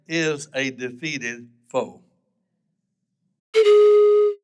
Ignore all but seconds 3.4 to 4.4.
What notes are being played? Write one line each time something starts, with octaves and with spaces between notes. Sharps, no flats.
A4
G#4